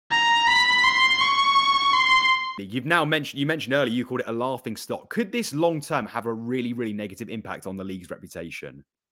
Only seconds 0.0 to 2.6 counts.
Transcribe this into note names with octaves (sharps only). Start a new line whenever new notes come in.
A#5
B5
C6
C#6
C6